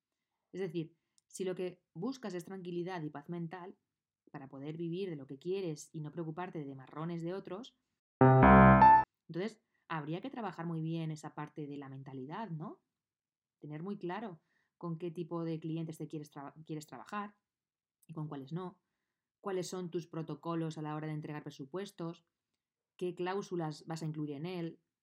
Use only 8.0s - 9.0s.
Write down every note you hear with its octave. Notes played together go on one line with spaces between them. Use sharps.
C3
C2
A5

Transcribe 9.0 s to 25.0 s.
entonces habría que trabajar muy bien esa parte de la mentalidad, ¿no? Tener muy claro con qué tipo de clientes te quieres, quieres trabajar y con cuáles no, cuáles son tus protocolos a la hora de entregar presupuestos, qué cláusulas vas a incluir en él.